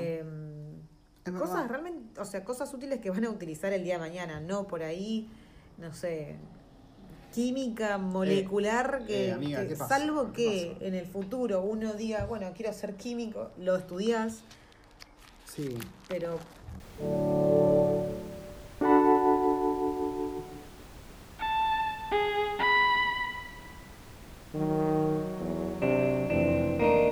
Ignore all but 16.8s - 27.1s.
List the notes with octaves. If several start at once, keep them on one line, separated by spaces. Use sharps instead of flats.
A2 D3 F#3 A4 D5
D4 F#4 A4 F#5 A5 B5
A5
G#4
B5
D#3 F#3
E2
C3 D4
F1 E3 C4 D4
A3 A#3 D4 D#4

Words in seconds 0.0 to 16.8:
Eh, Es cosas verdad. realmente, o sea, cosas útiles que van a utilizar el día de mañana, no por ahí, no sé, química molecular que, eh, amiga, que- salvo ¿Qué que en el futuro uno diga, bueno, quiero ser químico, lo estudias, Sí. pero